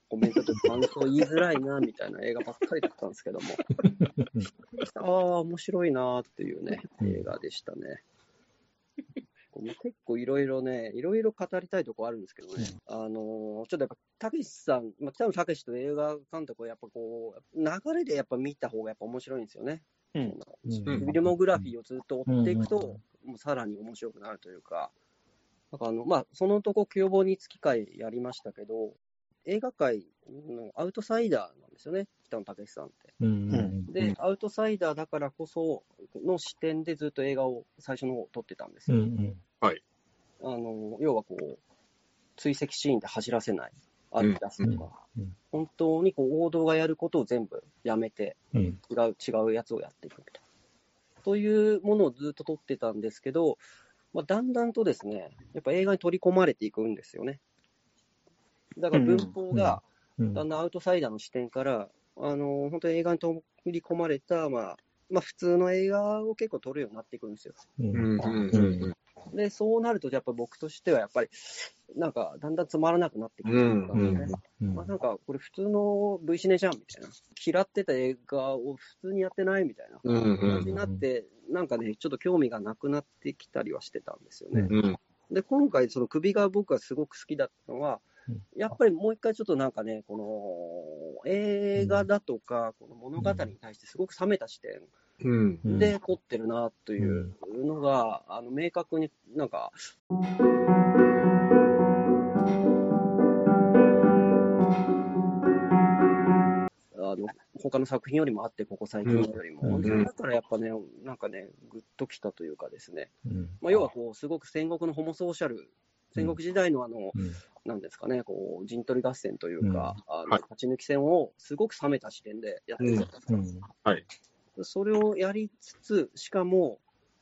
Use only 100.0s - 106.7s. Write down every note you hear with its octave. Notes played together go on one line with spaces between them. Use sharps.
F#3
B3 F#4
F#3
B3 F#4
F#3
B3 F#4
F#3
B3 F#4
G3
B3 D4
G3
B3 D4
G3
B3 D4
G3
B3 D4
F#3
C#4 F#4
F#3
C#4 F#4
F#3
C#4 F#4
F#3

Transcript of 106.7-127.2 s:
あの、他の作品よりもあって、ここ最近よりも。うんだからやっぱね、なんかね、ぐっときたというかですね。うん。まあ、要はこう、すごく戦国のホモソーシャル、戦国時代のあの、うん。なんですかね、こう、陣取り合戦というか、あの、はい勝ち抜き戦をすごく冷めた視点でやってるじゃないですか。うん。それをやりつつ、しかも、